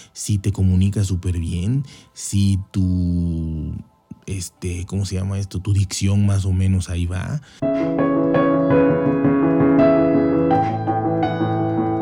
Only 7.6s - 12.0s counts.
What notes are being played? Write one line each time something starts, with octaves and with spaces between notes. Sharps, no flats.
C#3 E5
E3
C#3 C#5
E3
C#3 C#5
E3
C#3 B4
C#3
C#3
C#3
E3
C#3
C#3 E5
E3
C#3
E3
A2 G5
A2
A2 G5
E3
E3 F#5
A2
E3
A2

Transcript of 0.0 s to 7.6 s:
si te comunicas súper bien, si tu, este, ¿cómo se llama esto? Tu dicción más o menos ahí va,